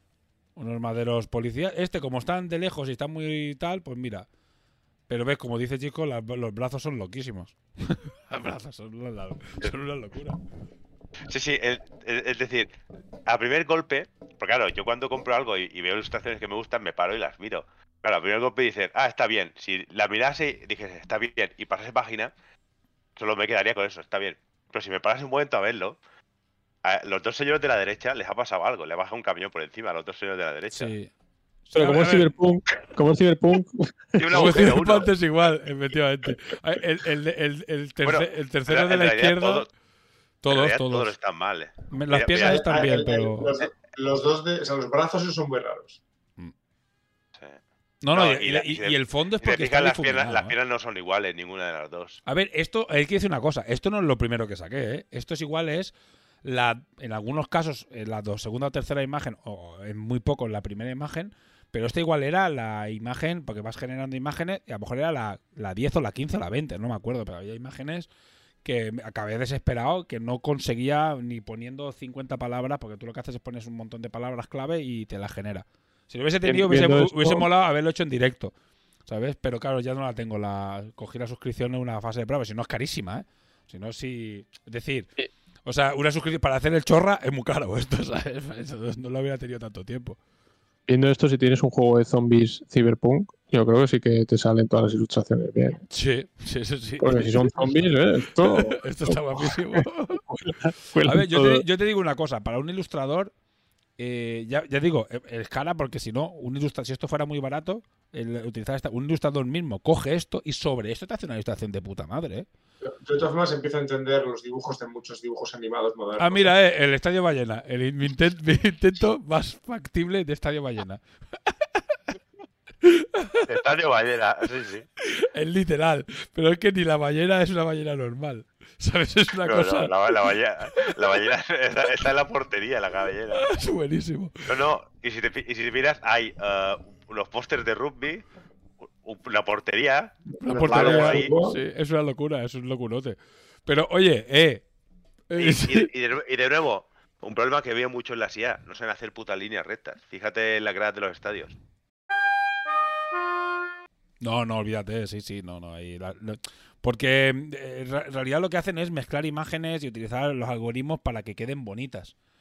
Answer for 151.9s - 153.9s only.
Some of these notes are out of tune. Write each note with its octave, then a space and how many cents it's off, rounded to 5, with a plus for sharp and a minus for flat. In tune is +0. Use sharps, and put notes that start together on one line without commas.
G5 +35
D#5 -20
F4 +20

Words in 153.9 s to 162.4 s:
No, no, olvídate, sí, sí, no, no. ahí porque eh, en realidad lo que hacen es mezclar imágenes y utilizar los algoritmos para que queden bonitas.